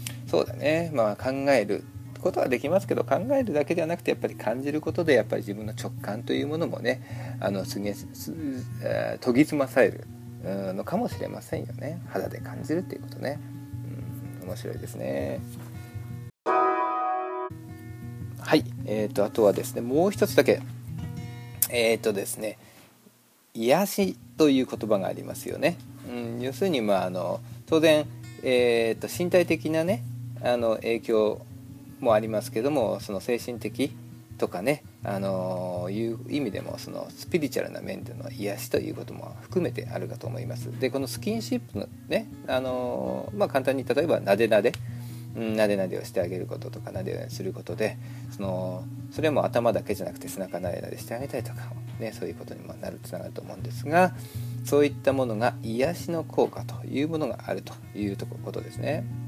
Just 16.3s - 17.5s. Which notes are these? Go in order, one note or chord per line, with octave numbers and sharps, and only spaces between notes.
E4 F#4 B4 D#5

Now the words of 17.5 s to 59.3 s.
はい。えーと、あとはですねもう一つだけ。えっ、ー、とですね癒しという言葉がありますよね、うん、要するにまああの当然、えーと身体的なねあの影響もありますけどもその精神的とかねあのいう意味でもそのスピリチュアルな面での癒しということも含めてあるかと思います。でこのスキンシップのねあのまあ簡単に例えばなでなでなでなでをしてあげることとかなでをすることでそのそれも頭だけじゃなくて背中なでなでしてあげたりとか、ね、そういうことにもなるつながると思うんですがそういったものが癒しの効果というものがあるということですね。